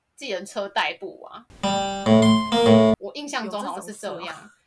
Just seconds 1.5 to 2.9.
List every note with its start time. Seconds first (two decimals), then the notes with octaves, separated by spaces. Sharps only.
1.64 G3
2.06 A2
2.22 C6
2.52 A#3
2.66 A2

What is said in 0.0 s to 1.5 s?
计程车代步啊？